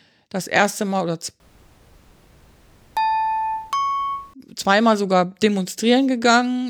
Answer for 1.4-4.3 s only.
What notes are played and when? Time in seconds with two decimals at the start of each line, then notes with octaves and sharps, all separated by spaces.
2.97 A5
3.73 C#6